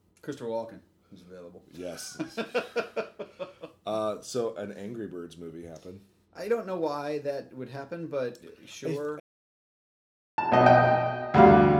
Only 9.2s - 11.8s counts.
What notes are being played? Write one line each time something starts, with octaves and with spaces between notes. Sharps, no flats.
A5
B1 D#5
D#5 G5
D2 G3 F5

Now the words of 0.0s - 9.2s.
Christopher Walken is available. Yes. uh, so an Angry Birds movie happened. I don't know why that would happen, but sure.